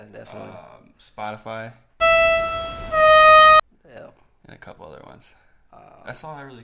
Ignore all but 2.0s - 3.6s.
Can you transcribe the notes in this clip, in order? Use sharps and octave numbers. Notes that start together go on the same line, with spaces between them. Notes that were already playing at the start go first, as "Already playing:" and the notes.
Already playing: E5
D#5